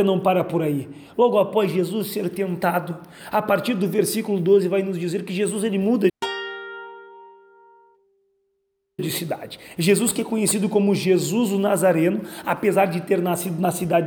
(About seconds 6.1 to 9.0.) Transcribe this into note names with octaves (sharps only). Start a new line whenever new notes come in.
G4 A#4 A#5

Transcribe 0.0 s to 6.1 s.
não para por aí. Logo após Jesus ser tentado, a partir do versículo 12 vai nos dizer que Jesus ele muda